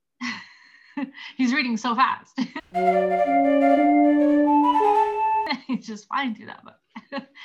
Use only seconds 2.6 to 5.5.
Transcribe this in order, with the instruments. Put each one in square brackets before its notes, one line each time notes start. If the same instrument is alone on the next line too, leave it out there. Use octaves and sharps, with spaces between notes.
[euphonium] F#3 [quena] F5
[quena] F5
D5
F5
D5
[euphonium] C#4 [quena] F5
[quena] D5
F5
D5
[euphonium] D4 [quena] F5
[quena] D5
C#5
D5
A5
B5
A5
[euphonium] G#4 [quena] G#5
[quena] A5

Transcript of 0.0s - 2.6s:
he's reading so fast.